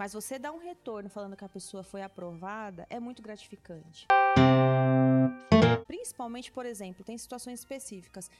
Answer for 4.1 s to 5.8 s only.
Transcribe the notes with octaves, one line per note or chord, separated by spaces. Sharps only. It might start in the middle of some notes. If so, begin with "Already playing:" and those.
Already playing: G4 C5
C3 C4
A3
A#2 A#3